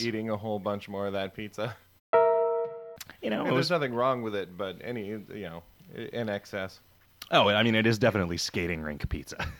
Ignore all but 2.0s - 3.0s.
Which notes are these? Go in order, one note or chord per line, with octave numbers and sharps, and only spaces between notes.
A#4 E5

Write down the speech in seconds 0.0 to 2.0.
eating a whole bunch more of that pizza.